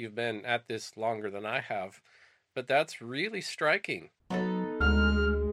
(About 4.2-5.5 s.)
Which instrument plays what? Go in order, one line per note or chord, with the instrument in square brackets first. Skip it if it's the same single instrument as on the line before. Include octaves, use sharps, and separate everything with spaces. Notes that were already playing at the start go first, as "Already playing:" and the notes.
[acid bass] F#3 [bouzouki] B3 D#4 A4
[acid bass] D2 [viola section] G#3 [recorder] F6